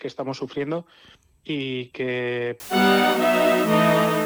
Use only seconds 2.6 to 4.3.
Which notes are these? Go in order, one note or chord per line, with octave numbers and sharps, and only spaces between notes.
G3 B3 D#4 F#5
F#3 B3 D#4 E5
E3 A3 D#4 D#5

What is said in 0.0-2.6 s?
estamos sufriendo, y que